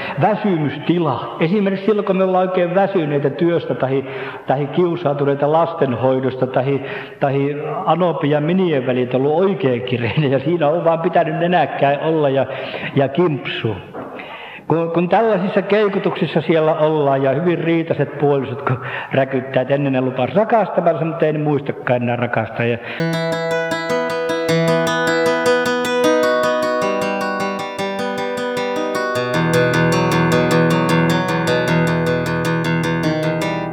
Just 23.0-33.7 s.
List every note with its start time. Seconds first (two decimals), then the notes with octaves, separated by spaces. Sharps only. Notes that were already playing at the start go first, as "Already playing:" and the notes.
Already playing: E3
23.13 E4
23.32 E4
23.51 B4
23.71 E4
23.90 B3
24.10 B3
24.29 E4
24.49 E3
24.68 B3
24.87 B3
25.07 E4
25.26 B3
25.46 B3
25.66 B3
25.85 B4
26.04 D#4
26.23 F#4
26.43 B3
26.62 F#4
26.82 G3
27.01 G3
27.21 F#4
27.40 G3
27.59 G3
27.79 G3
27.99 B3
28.18 G3
28.37 B3
28.57 G3
28.76 D#4
28.95 F#4
29.15 B2
29.34 E2
29.53 B2
29.74 E2
29.92 F#3
30.11 E2
30.32 B2
30.51 E2
30.70 F#3
30.89 E2
31.10 F#3
31.28 E2
31.47 B2
31.68 E2
31.87 E2
32.06 B2
32.26 E2
32.45 E2
32.64 E2
32.83 E2
33.03 D#3
33.23 E2
33.41 G3